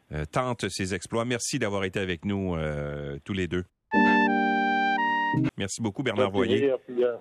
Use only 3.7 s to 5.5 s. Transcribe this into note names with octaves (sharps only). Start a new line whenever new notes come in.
G3 A#3 D4 A5
G5
A#5
C3 D#3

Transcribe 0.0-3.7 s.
tentent ces exploits. Merci d'avoir été avec nous tous les deux.